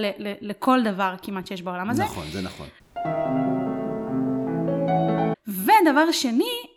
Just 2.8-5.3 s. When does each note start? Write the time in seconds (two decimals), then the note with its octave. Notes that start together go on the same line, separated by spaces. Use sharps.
2.96 F5
3.05 D#3 E5
3.25 C3
3.36 F5
3.46 F#3
3.67 A3
3.86 D#3
4.07 C3
4.27 A3
4.47 E3
4.68 C#4
4.88 E3 F#5
5.08 A3
5.18 G5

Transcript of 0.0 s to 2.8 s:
ל- ל- לכל דבר כמעט שיש בעולם הזה. נכון, זה נכון.